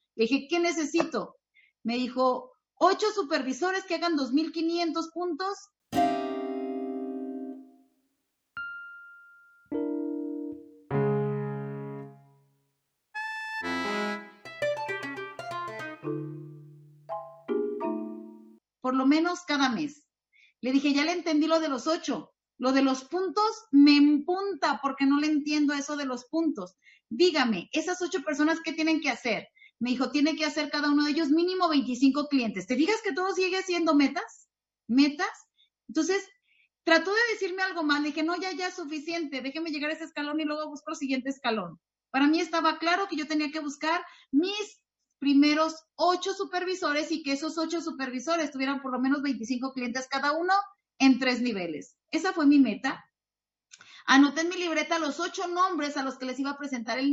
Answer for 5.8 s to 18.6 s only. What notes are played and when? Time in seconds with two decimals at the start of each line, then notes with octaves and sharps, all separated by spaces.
5.93 C4 C#4 D#4 G4 E5 F5
8.57 F6
9.72 D4 E4 A#4
10.91 C#3 G#3
13.15 A5
13.63 F2 E4
13.85 F#3 G#3
14.45 E5
14.62 D5
14.77 A5
14.89 G4
15.03 C#4
15.17 G4
15.39 F5
15.51 F4
15.68 A3
15.79 D#4
16.03 D3 D#4 F4 A4
17.09 E5 G5 G#5 C6
17.48 A#3 B3 D4 F4 G4 G#4
17.80 A3 D#4 F4 E5 A#5 D6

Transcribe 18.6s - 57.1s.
por lo menos cada mes. Le dije, ya le entendí lo de los ocho. Lo de los puntos me empunta porque no le entiendo eso de los puntos. Dígame, esas ocho personas, ¿qué tienen que hacer? Me dijo, tiene que hacer cada uno de ellos mínimo 25 clientes. ¿Te fijas que todo sigue siendo metas? ¿Metas? Entonces, trató de decirme algo más. Le dije, no, ya, ya, suficiente. Déjeme llegar a ese escalón y luego busco el siguiente escalón. Para mí estaba claro que yo tenía que buscar mis primeros ocho supervisores y que esos ocho supervisores tuvieran por lo menos 25 clientes cada uno en tres niveles. Esa fue mi meta. Anoté en mi libreta los ocho nombres a los que les iba a presentar el